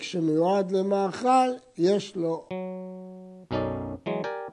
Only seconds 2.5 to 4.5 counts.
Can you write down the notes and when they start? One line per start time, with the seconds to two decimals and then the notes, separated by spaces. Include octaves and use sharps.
2.51 F#3
3.51 B1 F#2 C#4 D#4 A4 D5
4.06 E3 F#3 G#3
4.24 G4 A#4 D5 G5 G#5